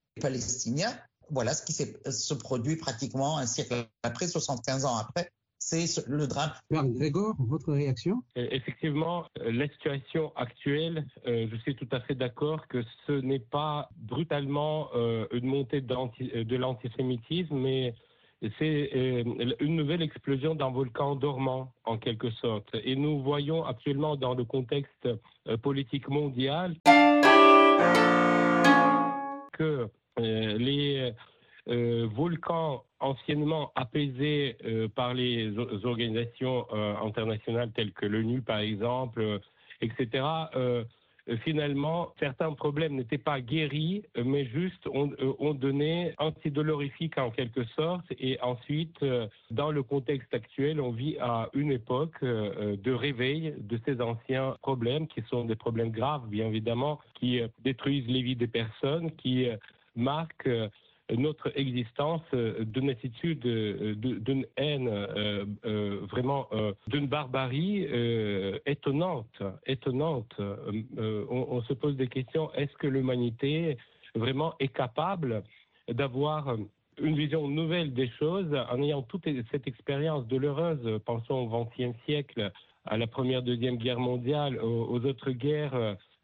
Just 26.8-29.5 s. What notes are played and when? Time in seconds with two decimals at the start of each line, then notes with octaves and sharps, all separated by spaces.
26.86 D4 F5
27.23 D4 E4 G4 C#5
27.79 A#2 D3 F3
27.95 A4
28.64 C#4